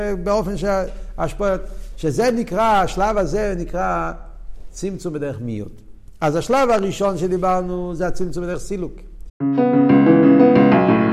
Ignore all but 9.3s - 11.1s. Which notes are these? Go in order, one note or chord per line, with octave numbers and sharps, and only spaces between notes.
C#3
B3
C#3
C#2
E3
C#3
B3
C#2
B1
A2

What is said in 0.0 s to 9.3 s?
באופן שהשפעות, שזה נקרא, השלב הזה נקרא צמצום בדרך מיעוט. אז השלב הראשון שדיברנו זה הצמצום בדרך סילוק.